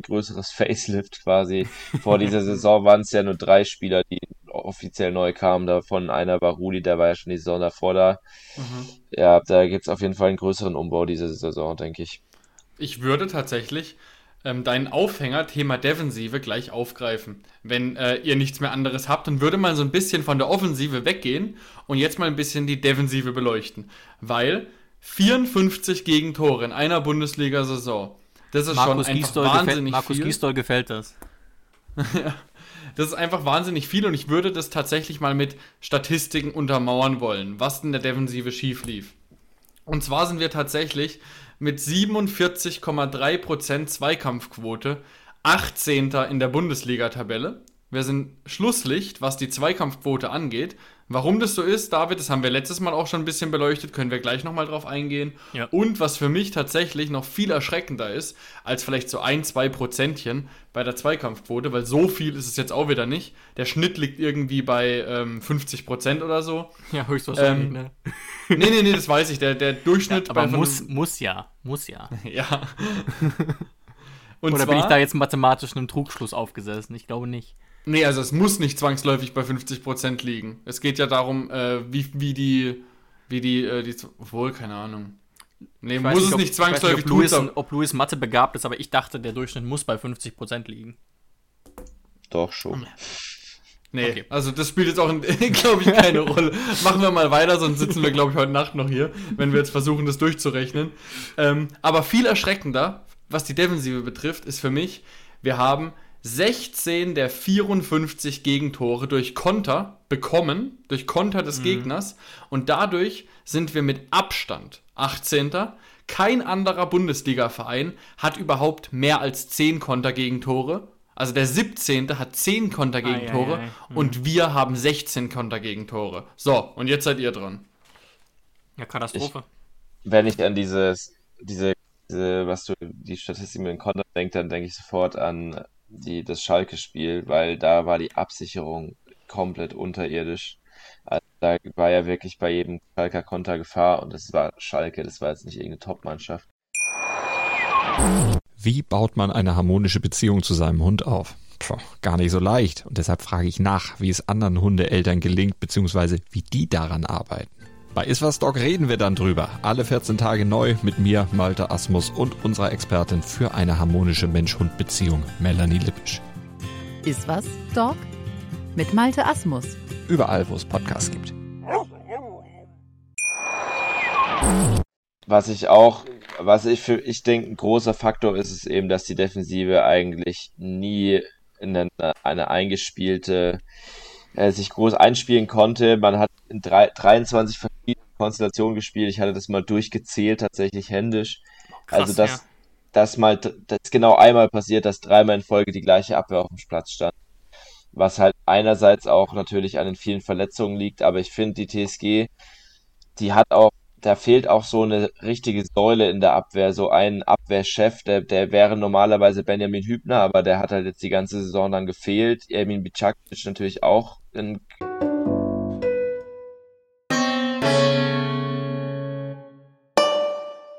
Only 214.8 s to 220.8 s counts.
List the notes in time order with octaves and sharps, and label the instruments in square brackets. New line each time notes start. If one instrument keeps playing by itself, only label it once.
[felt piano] F#4
D4
G1
B4
[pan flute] B3 [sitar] C4 [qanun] D#5 C#6
[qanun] C#3 [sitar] A3 C#4
[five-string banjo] D5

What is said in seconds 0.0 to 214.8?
größeres Facelift quasi. Vor dieser Saison waren es ja nur drei Spieler, die offiziell neu kamen. Davon einer war Rudi, der war ja schon die Saison davor da. Mhm. Ja, da gibt es auf jeden Fall einen größeren Umbau diese Saison, denke ich. Ich würde tatsächlich ähm, deinen Aufhänger, Thema Defensive, gleich aufgreifen. Wenn äh, ihr nichts mehr anderes habt, dann würde man so ein bisschen von der Offensive weggehen und jetzt mal ein bisschen die Defensive beleuchten. Weil 54 Gegentore in einer Bundesliga-Saison. Das ist Markus schon einfach Gisdol wahnsinnig gefällt, Markus viel. Gisdol gefällt das. das ist einfach wahnsinnig viel und ich würde das tatsächlich mal mit Statistiken untermauern wollen, was in der Defensive schief lief. Und zwar sind wir tatsächlich mit 47,3% Zweikampfquote 18. in der Bundesliga-Tabelle. Wir sind Schlusslicht, was die Zweikampfquote angeht. Warum das so ist, David, das haben wir letztes Mal auch schon ein bisschen beleuchtet, können wir gleich nochmal drauf eingehen. Ja. Und was für mich tatsächlich noch viel erschreckender ist, als vielleicht so ein, zwei Prozentchen bei der Zweikampfquote, weil so viel ist es jetzt auch wieder nicht. Der Schnitt liegt irgendwie bei ähm, 50 Prozent oder so. Ja, höchstwahrscheinlich, ähm, ne? Nee, nee, nee, das weiß ich. Der, der Durchschnitt ja, aber bei muss, muss ja, muss ja. ja. Und oder zwar, bin ich da jetzt mathematisch einem Trugschluss aufgesessen? Ich glaube nicht. Nee, also es muss nicht zwangsläufig bei 50% liegen. Es geht ja darum, äh, wie, wie die, wie die, äh, die, wohl, keine Ahnung. Nee, muss nicht, es ob, nicht zwangsläufig nicht, ob, Louis, tun, ob Louis Mathe begabt ist, aber ich dachte, der Durchschnitt muss bei 50% liegen. Doch, schon. Nee, okay. also das spielt jetzt auch, glaube ich, keine Rolle. Machen wir mal weiter, sonst sitzen wir, glaube ich, heute Nacht noch hier, wenn wir jetzt versuchen, das durchzurechnen. Ähm, aber viel erschreckender, was die Defensive betrifft, ist für mich, wir haben 16 der 54 Gegentore durch Konter bekommen, durch Konter des mhm. Gegners. Und dadurch sind wir mit Abstand 18. Kein anderer Bundesliga-Verein hat überhaupt mehr als 10 Konter-Gegentore Also der 17. hat 10 Kontergegentore Ei, ei, ei. Mhm. und wir haben 16 Kontergegentore. So, und jetzt seid ihr dran. Ja, Katastrophe. Wenn ich an dieses, diese, diese, was du, die Statistik mit dem Konter denke, dann denke ich sofort an die, das Schalke-Spiel, weil da war die Absicherung komplett unterirdisch. Also da war ja wirklich bei jedem Schalker Konter Gefahr und das war Schalke, das war jetzt nicht irgendeine Top-Mannschaft. Wie baut man eine harmonische Beziehung zu seinem Hund auf? Puh, gar nicht so leicht. Und deshalb frage ich nach, wie es anderen Hundeeltern gelingt, beziehungsweise wie die daran arbeiten. Bei Iswas Dog reden wir dann drüber. Alle 14 Tage neu mit mir, Malte Asmus und unserer Expertin für eine harmonische Mensch-Hund-Beziehung, Melanie Lippisch. Ist was, Dog? Mit Malte Asmus. Überall, wo es Podcasts gibt. Was ich auch, was ich für, ich denke, ein großer Faktor ist es eben, dass die Defensive eigentlich nie in eine, eine eingespielte, äh, sich groß einspielen konnte. Man hat in drei, 23 verschiedenen Konstellationen gespielt. Ich hatte das mal durchgezählt, tatsächlich händisch. Krass, also, dass, ja. dass mal, das ist genau einmal passiert, dass dreimal in Folge die gleiche Abwehr auf dem Platz stand. Was halt einerseits auch natürlich an den vielen Verletzungen liegt, aber ich finde, die TSG, die hat auch, da fehlt auch so eine richtige Säule in der Abwehr, so ein Abwehrchef, der, der wäre normalerweise Benjamin Hübner, aber der hat halt jetzt die ganze Saison dann gefehlt. Ermin Bicakic natürlich auch ein